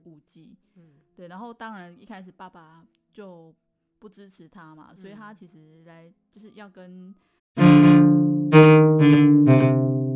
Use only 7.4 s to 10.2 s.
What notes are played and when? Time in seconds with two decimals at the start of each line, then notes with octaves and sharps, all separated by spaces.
7.58 D3 F3
8.53 D#3
9.00 D3
9.47 C3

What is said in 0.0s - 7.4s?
舞姬，嗯，对，然后当然一开始爸爸就不支持他嘛，所以他其实来就是要跟。